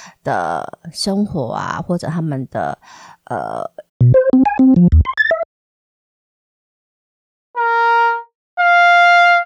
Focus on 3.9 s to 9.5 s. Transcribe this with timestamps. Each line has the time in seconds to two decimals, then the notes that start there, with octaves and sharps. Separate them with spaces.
4.01 B2
4.14 C5
4.33 C4
4.45 G#5
4.59 C4
4.76 F3
4.92 D#2
5.05 C6
5.18 A6
5.31 E5
7.57 A#4
8.60 F5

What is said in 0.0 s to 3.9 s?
的生活啊，或者他们的呃